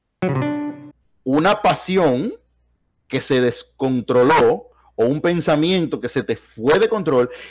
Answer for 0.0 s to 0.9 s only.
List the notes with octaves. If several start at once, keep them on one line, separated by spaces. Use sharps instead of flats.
F#3
C#3
C3
D4